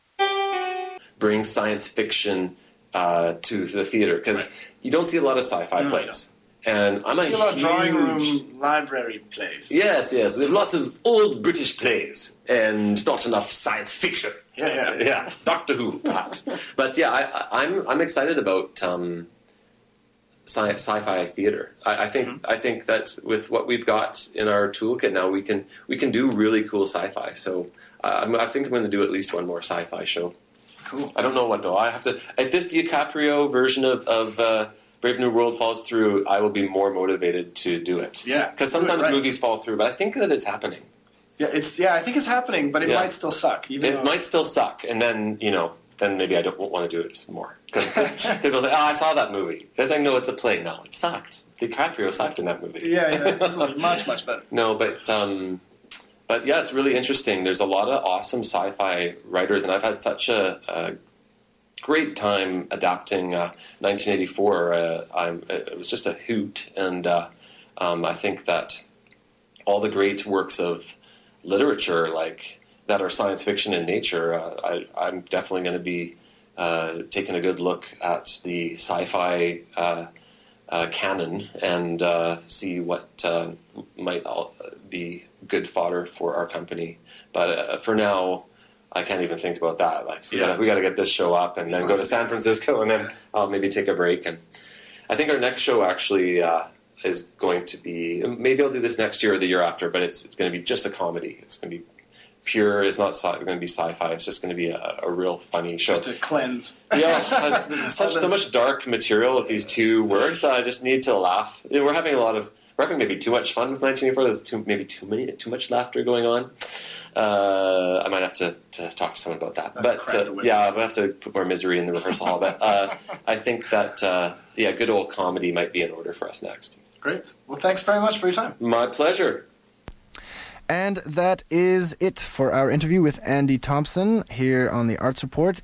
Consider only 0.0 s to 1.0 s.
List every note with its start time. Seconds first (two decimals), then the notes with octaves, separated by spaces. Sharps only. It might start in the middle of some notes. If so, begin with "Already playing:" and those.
0.19 G4
0.53 F#4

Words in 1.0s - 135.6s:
bring science fiction uh, to the theater because you don't see a lot of sci-fi No, plays, and I'm a See a lot of drawing room library plays. Yes, yes, we have lots of old British plays and not enough science fiction. Yeah, yeah. yeah. Doctor Who, perhaps. but yeah, I, I, I'm I'm excited about um, sci- sci-fi theater. I, I think Mm-hmm. I think that with what we've got in our toolkit now, we can we can do really cool sci-fi. So uh, I think I'm going to do at least one more sci-fi show. Cool. I don't know what though. I have to. If this DiCaprio version of of uh, Brave New World falls through, I will be more motivated to do it. Yeah, because sometimes right. movies fall through, but I think that it's happening. Yeah, it's yeah. I think it's happening, but it Yeah. might still suck. Even It though, might still suck, and then you know, then maybe I don't want to do it more because I was like, oh, I saw that movie. It's like, no, it's the play. No, it sucked. DiCaprio sucked in that movie. Yeah, yeah. Was much much better. No, but um, but yeah, it's really interesting. There's a lot of awesome sci-fi writers, and I've had such a, a great time adapting uh, 1984. Uh, it was just a hoot, and uh, um, I think that all the great works of literature, like that are science fiction in nature, uh, I, I'm definitely going to be uh, taking a good look at the sci-fi. Uh, canon and see what might be good fodder for our company. But for now, I can't even think about that. Like we Yeah. gotta we got to get this show up and then go to San Francisco and then I'll maybe take a break. And I think our next show actually uh, is going to be maybe I'll do this next year or the year after, but it's it's going to be just a comedy. It's going to be pure. It's not sci- going to be sci-fi. It's just going to be a, a real funny show Just to cleanse. yeah, such so much dark material with these two works that I just need to laugh. We're having a lot of we're having maybe too much fun with 1984. There's too maybe too many too much laughter going on. Uh, I might have to, to talk to someone about that. but crack uh, yeah, I have to put more misery in the rehearsal hall. But uh, I think that uh, yeah, good old comedy might be in order for us next. Great. Well, thanks very much for your time. My pleasure. And that is it for our interview with Andy Thompson here on the Arts Report.